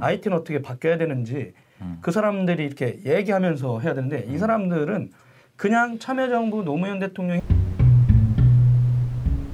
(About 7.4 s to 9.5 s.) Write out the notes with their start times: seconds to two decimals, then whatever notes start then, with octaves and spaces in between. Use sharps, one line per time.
7.50 F#2
7.79 B2
8.09 A2
8.38 B2
9.26 C#3